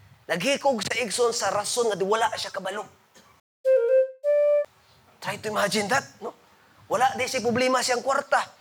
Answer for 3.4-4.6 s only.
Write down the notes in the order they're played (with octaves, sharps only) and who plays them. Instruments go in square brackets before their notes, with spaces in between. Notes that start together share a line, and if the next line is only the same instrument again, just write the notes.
[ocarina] C5
A#4
C5
D5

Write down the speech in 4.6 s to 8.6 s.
Try to imagine that, no? Wala di siya problema siyang kwarta.